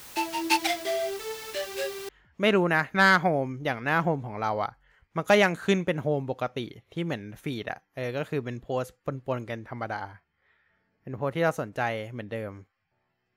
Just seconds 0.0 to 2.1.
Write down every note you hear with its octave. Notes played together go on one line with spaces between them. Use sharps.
E4 A5
A#5
E4 A5
G5
F5
G4 E5
A4
G4 D5
C#5